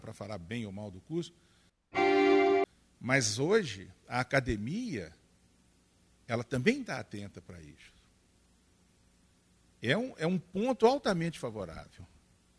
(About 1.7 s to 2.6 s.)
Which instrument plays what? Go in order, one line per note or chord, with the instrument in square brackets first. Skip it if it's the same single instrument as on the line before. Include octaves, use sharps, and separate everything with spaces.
[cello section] D4 F4 G4 F5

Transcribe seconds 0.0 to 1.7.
para falar bem ou mal do curso,